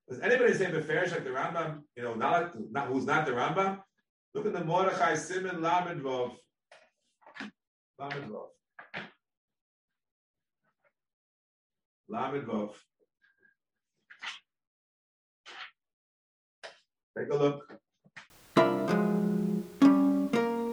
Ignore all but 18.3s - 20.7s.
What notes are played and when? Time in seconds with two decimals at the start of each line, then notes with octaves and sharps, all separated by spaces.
18.57 C2 D4 F4 A#4 E5 B5
18.88 F3 F#3 G#3
19.82 G3 C#4
20.33 A#3 A#4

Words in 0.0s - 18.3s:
Does anybody say Beferish like the Rambam? You know, not, not who's not the Rambam? Look at the Mordechai Simon Lamed Vov. Lamed Vov. Lamed Vov. Take a look.